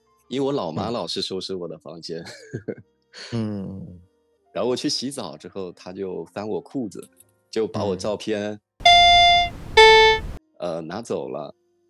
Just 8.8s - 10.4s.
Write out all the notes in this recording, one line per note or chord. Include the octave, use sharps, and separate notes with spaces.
F5
A4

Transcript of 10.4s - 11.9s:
呃拿走了。